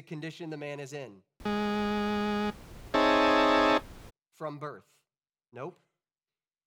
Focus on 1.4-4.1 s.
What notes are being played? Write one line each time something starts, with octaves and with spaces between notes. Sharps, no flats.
G#3
C4 D#4 G#4 C#5 E5 A5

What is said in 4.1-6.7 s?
from birth? Nope.